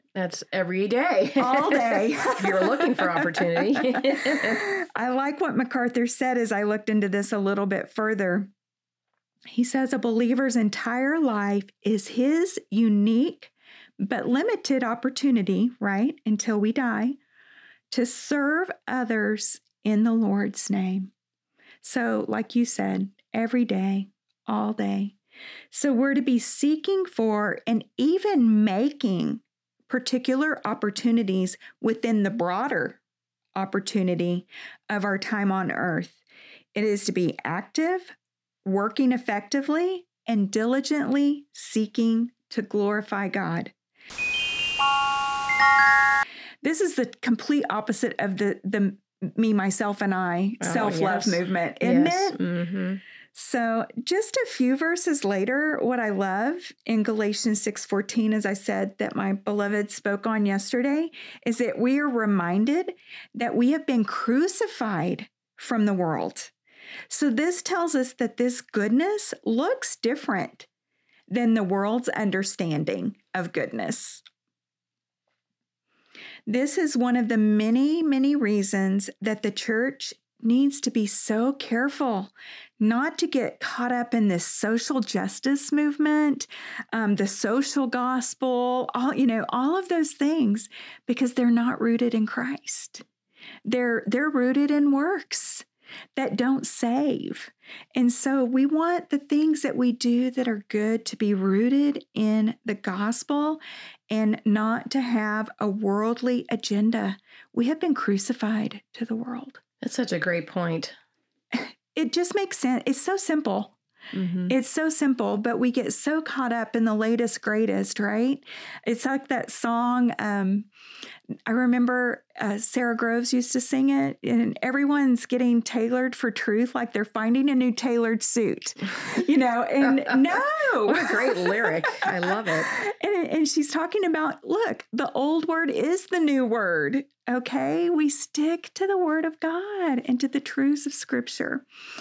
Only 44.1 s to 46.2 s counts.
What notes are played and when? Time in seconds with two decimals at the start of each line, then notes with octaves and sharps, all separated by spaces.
44.18 D#7
44.34 G7
44.39 F7
44.59 F7
44.79 G#5 C#6 F6 F7
45.49 C7
45.60 G#5 C#6 F6 A#6
45.79 G#6
45.87 A#6